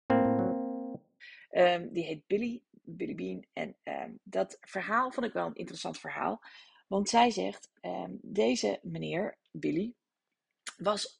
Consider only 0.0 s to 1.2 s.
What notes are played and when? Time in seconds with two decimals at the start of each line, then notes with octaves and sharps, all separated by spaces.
0.10 A2 A#3 C4
0.25 A2
0.39 F#3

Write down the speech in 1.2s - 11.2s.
Um, die heet Billy, Billy Bean. En um, dat verhaal vond ik wel een interessant verhaal. Want zij zegt, deze meneer, Billy, was